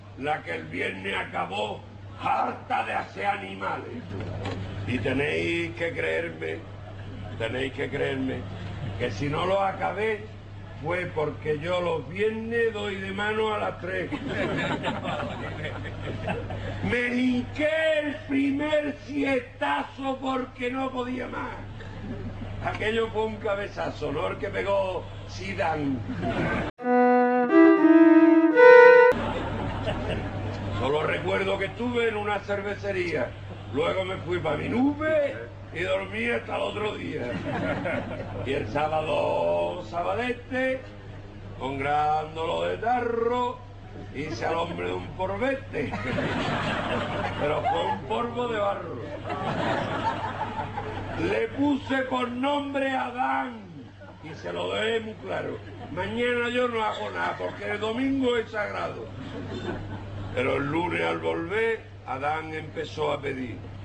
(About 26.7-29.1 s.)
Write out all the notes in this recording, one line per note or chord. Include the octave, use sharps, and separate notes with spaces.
B3
E4 G4
D#4 E4
A#4 B4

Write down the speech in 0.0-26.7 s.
la que el viernes acabó harta de hacer animales. Y tenéis que creerme, tenéis que creerme, que si no lo acabé fue porque yo los viernes doy de mano a las tres. Me hinqué el primer siestazo porque no podía más. Aquello fue un cabezazo, ¿no? El que pegó